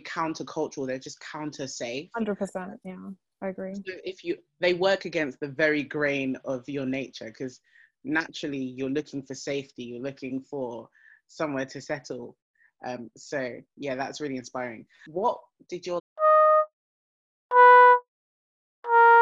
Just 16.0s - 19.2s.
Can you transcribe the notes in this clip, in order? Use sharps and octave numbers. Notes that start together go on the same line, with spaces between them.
D#5
B4
A#4